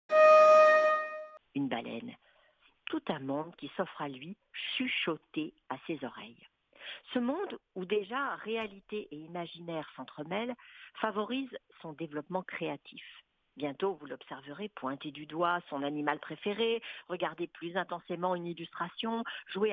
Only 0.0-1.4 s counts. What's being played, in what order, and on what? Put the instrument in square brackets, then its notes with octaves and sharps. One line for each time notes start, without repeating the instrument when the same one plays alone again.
[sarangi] D#5